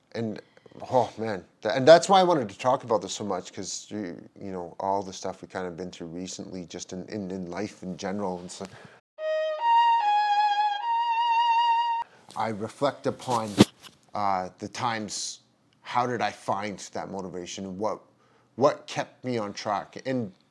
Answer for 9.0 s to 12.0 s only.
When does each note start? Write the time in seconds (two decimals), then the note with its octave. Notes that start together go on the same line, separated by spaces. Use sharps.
9.20 D#5
9.61 A#5
10.02 G#5
10.83 A#5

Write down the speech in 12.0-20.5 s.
i reflect upon uh, the times how did i find that motivation what what kept me on track and